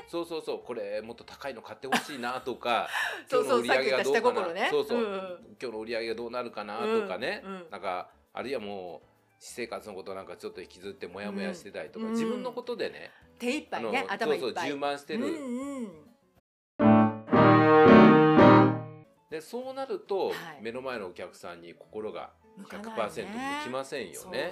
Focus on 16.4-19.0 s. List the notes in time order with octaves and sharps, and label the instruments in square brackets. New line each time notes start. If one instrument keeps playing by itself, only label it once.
[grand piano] A2 A3 D4
[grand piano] A#2 G3 A#3 D#4 [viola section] D#3
[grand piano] C3 F#3 A3 D4
A#2 G3 C4 D#4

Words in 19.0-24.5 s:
でそうなると、はい。目の前のお客さんに心が100%向きませんよね。